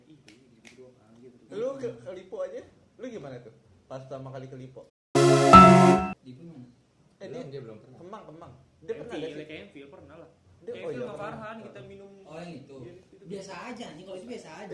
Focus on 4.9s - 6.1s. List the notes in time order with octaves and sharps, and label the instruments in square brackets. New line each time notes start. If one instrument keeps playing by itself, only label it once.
[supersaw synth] C#3 F4 E5
[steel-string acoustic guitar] F#3 [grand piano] E6